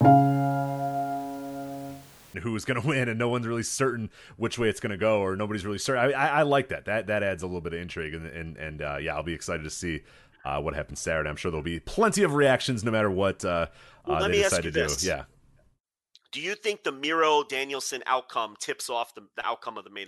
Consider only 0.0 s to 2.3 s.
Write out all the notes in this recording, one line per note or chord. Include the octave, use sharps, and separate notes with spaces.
C#3 F5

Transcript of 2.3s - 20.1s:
who is going to win, and no one's really certain which way it's going to go, or nobody's really certain. I, I, I, like that. That that adds a little bit of intrigue, and and, and uh, yeah, I'll be excited to see uh, what happens Saturday. I'm sure there'll be plenty of reactions no matter what uh, well, uh, they decide to this. do. Yeah. Do you think the Miro Danielson outcome tips off the, the outcome of the main